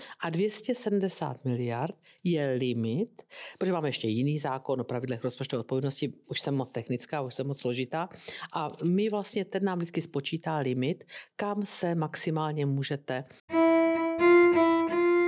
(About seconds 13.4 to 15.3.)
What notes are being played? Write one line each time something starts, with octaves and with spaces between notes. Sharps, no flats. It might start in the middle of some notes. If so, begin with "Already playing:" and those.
E4
F4
E4
F4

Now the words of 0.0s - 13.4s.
A 270 miliard je limit, protože máme ještě jiný zákon o pravidlech rozpočtové odpovědnosti, už jsem moc technická, už jsem moc složitá. A my vlastně, ten nám vždycky spočítá limit, kam se maximálně můžete